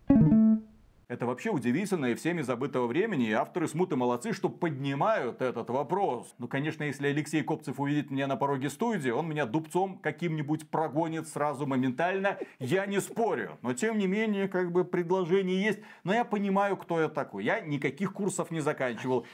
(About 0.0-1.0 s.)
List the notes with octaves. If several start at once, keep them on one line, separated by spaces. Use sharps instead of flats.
C#4
A3
D#3
D4
A3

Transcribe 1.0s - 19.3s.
Это вообще удивительно и всеми забытого времени, и авторы смуты молодцы, что поднимают этот вопрос. Ну, конечно, если Алексей Копцев увидит меня на пороге студии, он меня дубцом каким-нибудь прогонит сразу моментально, я не спорю. Но, тем не менее, как бы предложение есть. Но я понимаю, кто я такой. Я никаких курсов не заканчивал.